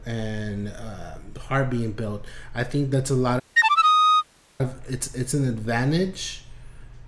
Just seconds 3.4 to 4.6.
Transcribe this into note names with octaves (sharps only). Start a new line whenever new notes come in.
A#6
A5
D6
E6
D#6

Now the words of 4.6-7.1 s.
of it's it's an advantage